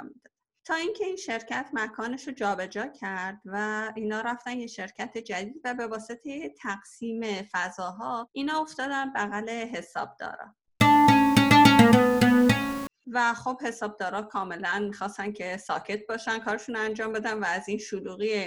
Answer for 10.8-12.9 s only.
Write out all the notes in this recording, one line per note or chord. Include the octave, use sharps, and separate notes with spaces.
D4
C#4
C#4
D4
C#4
A#3
B3
B3
C#4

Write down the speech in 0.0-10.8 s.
می‌دادن. تا اینکه این شرکت مکانش رو جابجا کرد و اینا رفتن یه شرکت جدید و به واسطه تقسیم فضاها اینا افتادن بغل حسابدارا.